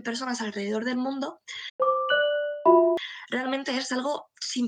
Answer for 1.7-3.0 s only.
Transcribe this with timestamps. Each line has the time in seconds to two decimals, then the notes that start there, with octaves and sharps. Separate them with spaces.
1.80 C5 D6
2.09 D5 F#6 F#7
2.65 F4 F#4 E5 B5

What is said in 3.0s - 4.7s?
realmente es algo sin